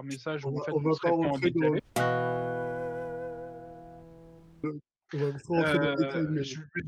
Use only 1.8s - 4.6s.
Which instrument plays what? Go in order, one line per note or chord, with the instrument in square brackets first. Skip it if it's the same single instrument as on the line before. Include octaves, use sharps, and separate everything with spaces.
[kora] B2 F#4 [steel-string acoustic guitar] E3 [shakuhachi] B4 [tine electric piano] F5 F#6